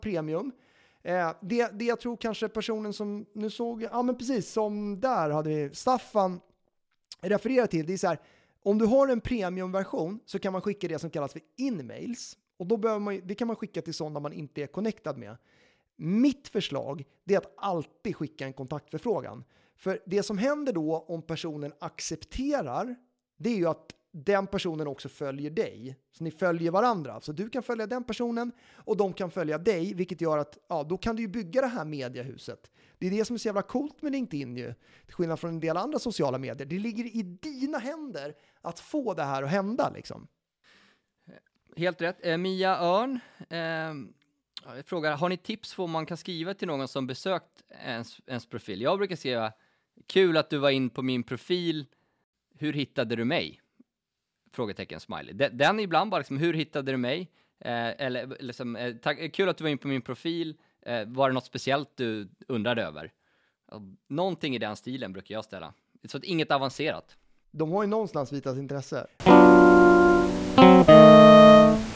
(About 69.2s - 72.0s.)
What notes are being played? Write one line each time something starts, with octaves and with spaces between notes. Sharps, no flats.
F#3 B3 D4 F4
F#3 C4
D#3 A3 D#5